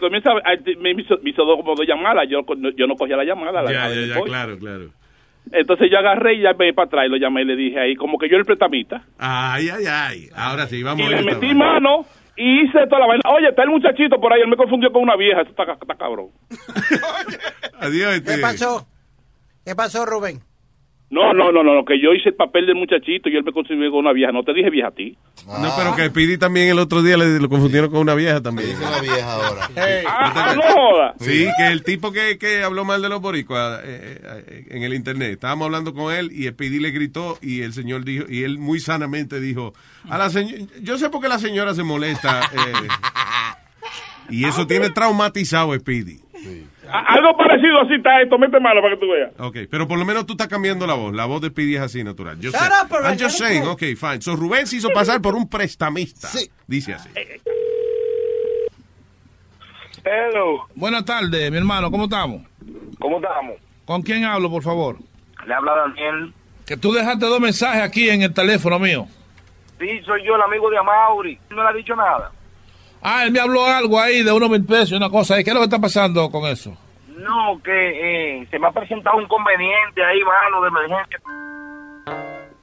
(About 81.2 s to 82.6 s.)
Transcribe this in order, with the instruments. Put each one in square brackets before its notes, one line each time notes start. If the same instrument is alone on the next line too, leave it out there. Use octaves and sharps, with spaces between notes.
[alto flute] D4 [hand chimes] C6 F#6 G6
[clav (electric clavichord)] D3 D#3 [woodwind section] D#4 C#5 F5 [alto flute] E4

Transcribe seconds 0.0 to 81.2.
y comienza a, me hizo, me hizo como dos llamadas, yo, yo no cogía la llamada. La Ya, ya, ya, claro, claro. Entonces yo agarré y ya me para atrás y lo llamé y le dije ahí, como que yo era el prestamita. Ay, ay, ay. Ahora sí, vamos y a le ver. metí mano y hice toda la vaina. Oye, está el muchachito por ahí, él me confundió con una vieja, eso está, está cabrón. Adiós, este. ¿Qué pasó? ¿Qué pasó, Rubén? No, no, no, no, no, que yo hice el papel del muchachito y él me confundió con una vieja. No te dije vieja a ti. No, pero que Pidi también el otro día le, lo confundieron con una vieja también. Una vieja ahora. Ah, ah, no joda. Sí, que el tipo que, que habló mal de los boricuas eh, eh, en el internet, estábamos hablando con él y Speedy le gritó y el señor dijo, y él muy sanamente dijo, a la señora, yo sé por qué la señora se molesta. eh, y eso tiene traumatizado a Speedy. A- Algo parecido así está esto, mete mano para que tú veas. Ok, pero por lo menos tú estás cambiando la voz. La voz de Speedy es así natural. Yo Shut sé. up, I'm just saying, ok, fine. So Rubén se hizo pasar por un prestamista. Dice así. Hello. Buenas tardes, mi hermano, ¿cómo estamos? ¿Cómo estamos? ¿Con quién hablo, por favor? Le habla Daniel. Que tú dejaste dos mensajes aquí en el teléfono mío. Sí, soy yo, el amigo de Amauri. No le ha dicho nada. Ah, él me habló algo ahí de unos mil pesos y una cosa. ahí. ¿Qué es lo que está pasando con eso? No, que eh, se me ha presentado un conveniente ahí, mano, de emergencia.